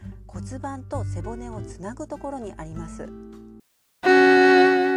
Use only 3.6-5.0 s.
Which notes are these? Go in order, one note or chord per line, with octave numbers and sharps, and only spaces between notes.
C#4 F#4